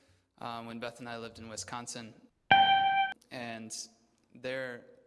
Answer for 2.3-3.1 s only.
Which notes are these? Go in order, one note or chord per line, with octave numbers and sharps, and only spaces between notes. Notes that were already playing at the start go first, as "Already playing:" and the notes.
G5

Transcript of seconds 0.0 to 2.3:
um, when Beth and I lived in Wisconsin,